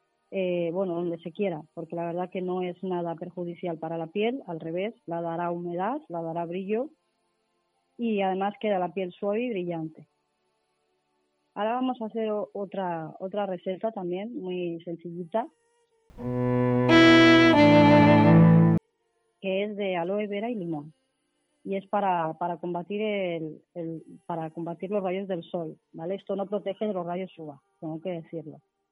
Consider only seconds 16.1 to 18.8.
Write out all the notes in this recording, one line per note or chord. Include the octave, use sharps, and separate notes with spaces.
B2
E4
A2 E3 D4
E3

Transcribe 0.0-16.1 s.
eh, bueno, donde se quiera, porque la verdad que no es nada perjudicial para la piel, al revés, la dará humedad, la dará brillo y además queda la piel suave y brillante. Ahora vamos a hacer otra, otra receta también muy sencillita,